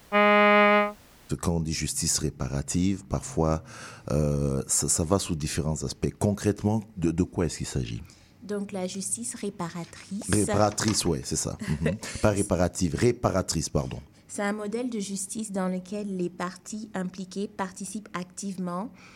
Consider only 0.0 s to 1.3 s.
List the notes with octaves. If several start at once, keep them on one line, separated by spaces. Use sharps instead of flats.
G#3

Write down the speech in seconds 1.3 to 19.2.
que quand on dit justice réparative, parfois, euh, ça, va sous différents aspects. Concrètement, de, de quoi est-ce qu'il s'agit? Donc la justice réparatrice. Réparatrice, oui, c'est ça. Mhm. Pas réparative, réparatrice, pardon. C'est un modèle de justice dans lequel les parties impliquées participent activement